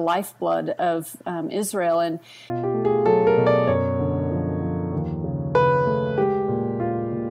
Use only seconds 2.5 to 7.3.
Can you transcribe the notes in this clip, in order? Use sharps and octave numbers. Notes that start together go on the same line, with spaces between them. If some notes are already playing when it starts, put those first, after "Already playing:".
Already playing: B2 F4
G4
A3
G#4
F#3 A4
A#4
B2
D5
F#2 C#5
D3
F3
F3
D#2
C#3
C#3 B4
A3
G#3 G4
A#2
A#2 F4
A#2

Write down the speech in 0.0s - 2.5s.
lifeblood of um, Israel. And,